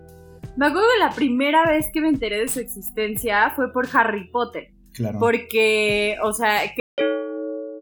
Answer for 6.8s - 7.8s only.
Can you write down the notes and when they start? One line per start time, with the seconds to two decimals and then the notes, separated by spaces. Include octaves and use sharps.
6.98 D#4 A4 C#5